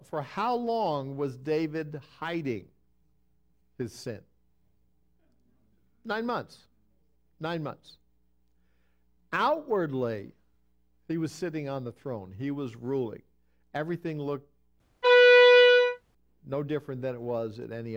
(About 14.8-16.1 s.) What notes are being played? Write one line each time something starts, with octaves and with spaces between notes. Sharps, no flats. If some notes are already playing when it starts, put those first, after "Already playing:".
B4